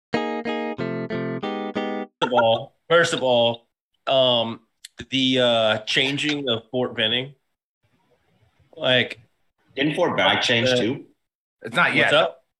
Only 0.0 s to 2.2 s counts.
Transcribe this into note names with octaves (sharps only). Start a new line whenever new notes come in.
A#3 D#4 G#4
A#3 D#4 G#4
C3 F3 A3
C3 F3 A3
G#3 B3 D#4 G4
G#3 B3 D#4 G4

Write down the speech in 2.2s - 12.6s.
of all, first of all, um, the uh, changing of Fort Benning, like didn't Fort Bragg change uh, too? It's not yet. What's up?